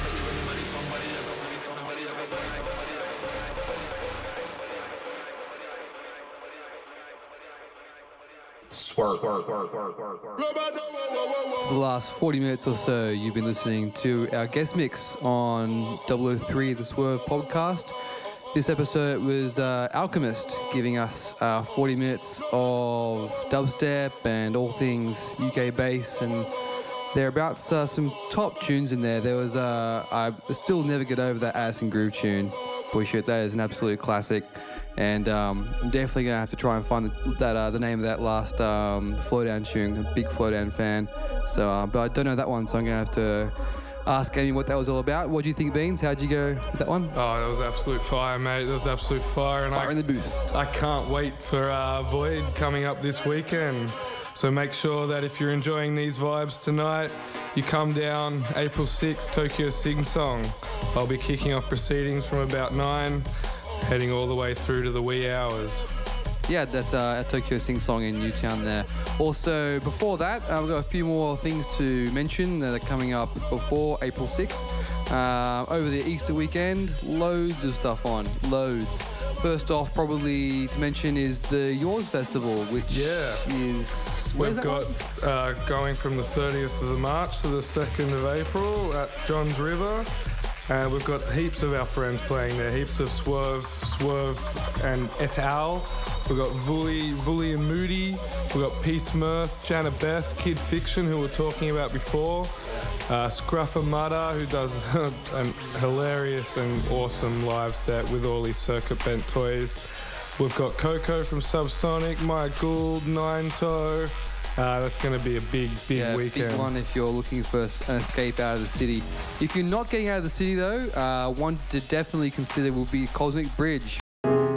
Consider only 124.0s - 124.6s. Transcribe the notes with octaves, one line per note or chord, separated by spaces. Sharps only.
C3 G#4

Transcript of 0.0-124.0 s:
bet you any money somebody got somebody got somebody I Swerve. For the last 40 minutes or so, you've been listening to our guest mix on 003 The Swerve podcast. This episode was uh, Alchemist giving us uh, 40 minutes of dubstep and all things UK bass and thereabouts. Uh, some top tunes in there. There was, uh, I still never get over that Addison Groove tune. Boy, shit, that is an absolute classic. And um, I'm definitely gonna have to try and find the, that uh, the name of that last um, Flowdan tune. I'm a big Flowdan fan, so uh, but I don't know that one, so I'm gonna have to ask Amy what that was all about. What do you think, Beans? How'd you go with that one? Oh, that was absolute fire, mate. That was absolute fire. And Fire I, in the booth. I can't wait for uh, Void coming up this weekend. So make sure that if you're enjoying these vibes tonight, you come down April 6th, Tokyo Sing Song. I'll be kicking off proceedings from about 9, heading all the way through to the wee hours. Yeah, that's uh, at Tokyo Sing Song in Newtown there. Also, before that, uh, we've got a few more things to mention that are coming up before April 6th. Uh, over the Easter weekend, loads of stuff on, loads. First off, probably to mention is the Yours Festival, which Yeah. is We've got uh, going from the 30th of March to the 2nd of April at Johns River. And we've got heaps of our friends playing there, heaps of Swerve, Swerve and et al. We've got Vuli, Vuli and Moody. We've got Peace Mirth, Jana Beth, Kid Fiction, who we were talking about before. Uh, Scruffer Mudder, who does a hilarious and awesome live set with all his circuit bent toys. We've got Coco from Subsonic, Mike Gould, Nine Toe. Uh, that's going to be a big, big yeah, weekend. big one if you're looking for an escape out of the city. If you're not getting out of the city though, uh, one to definitely consider will be Cosmic Bridge